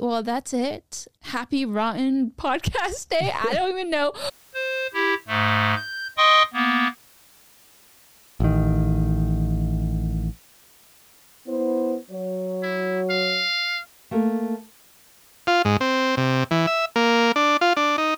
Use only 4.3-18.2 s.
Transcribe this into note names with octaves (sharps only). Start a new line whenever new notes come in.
C5
E4 G4
G#2 A3
G6
D#5 G5 C6 C#6 D#6
A#3 B3
A1 D#3
B3 E4 C5
F#3 C#5
E4
F5
A3 A#3 A4
F4
G#2
C4
C3
E3
E5
A#3
D4
F4
D4
D#4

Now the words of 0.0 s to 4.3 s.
Well, that's it. Happy Rotten Podcast Day. I don't even know